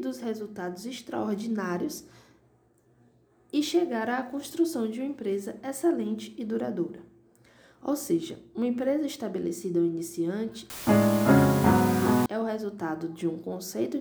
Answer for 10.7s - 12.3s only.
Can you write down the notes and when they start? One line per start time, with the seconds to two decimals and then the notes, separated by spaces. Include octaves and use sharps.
10.87 A2 G#3 D4
11.26 F2 C#3 G#3 C#4 F#4
11.64 G#2 F#3 B3
12.03 B2 G#3 B3 F#4